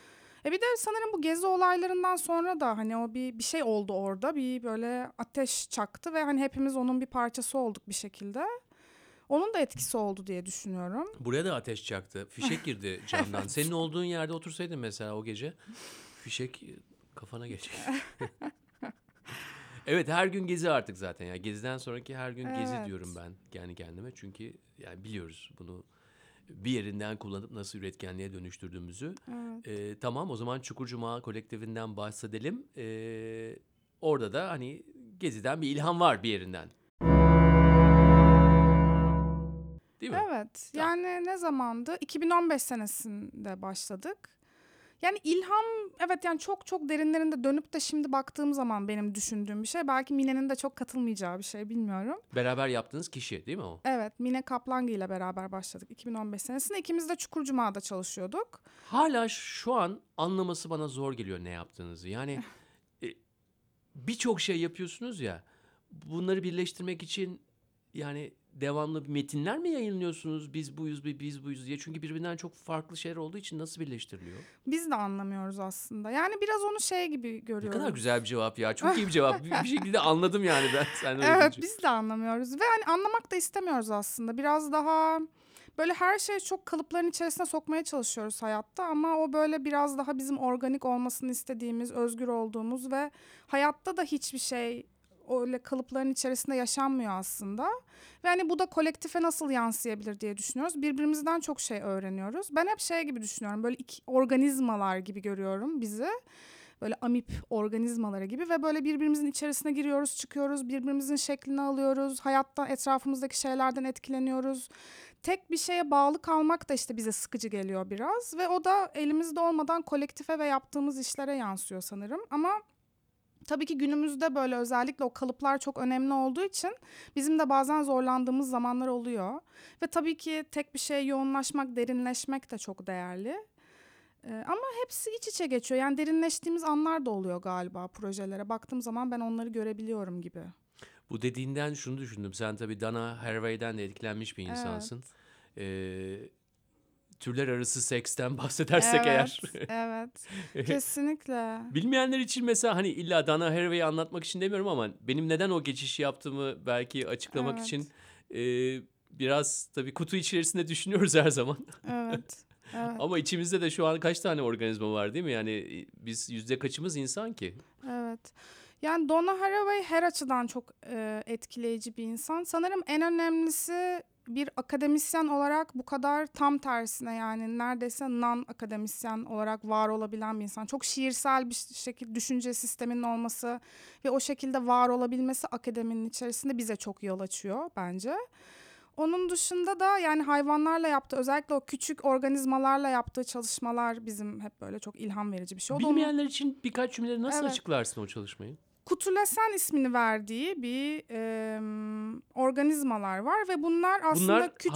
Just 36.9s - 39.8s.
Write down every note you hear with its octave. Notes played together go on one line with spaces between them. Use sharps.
C#2 E3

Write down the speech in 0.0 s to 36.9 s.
E bir de sanırım bu gezi olaylarından sonra da hani o bir bir şey oldu orada. Bir böyle ateş çaktı ve hani hepimiz onun bir parçası olduk bir şekilde. Onun da etkisi oldu diye düşünüyorum. Buraya da ateş çaktı. Fişek girdi camdan. Senin olduğun yerde otursaydın mesela o gece fişek kafana geçecek. evet her gün gezi artık zaten ya. Geziden sonraki her gün gezi Evet. diyorum ben kendi kendime. Çünkü yani biliyoruz bunu bir yerinden kullanıp nasıl üretkenliğe dönüştürdüğümüzü. Evet. Ee, tamam o zaman Çukur Cuma kolektifinden bahsedelim. Ee, orada da hani geziden bir ilham var bir yerinden.